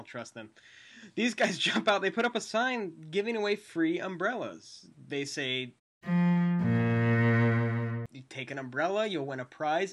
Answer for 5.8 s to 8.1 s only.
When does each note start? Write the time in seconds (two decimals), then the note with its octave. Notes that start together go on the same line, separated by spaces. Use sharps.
6.04 F3
6.62 A#2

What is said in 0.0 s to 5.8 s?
trust them. These guys jump out. They put up a sign giving away free umbrellas. They say,